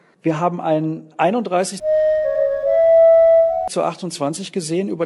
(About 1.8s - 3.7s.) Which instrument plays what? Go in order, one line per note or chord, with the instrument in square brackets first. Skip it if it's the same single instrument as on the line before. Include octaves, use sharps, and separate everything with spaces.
[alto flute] D#5
C#5
D#5
C#5
E5
F#5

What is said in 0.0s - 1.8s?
Wir haben ein 31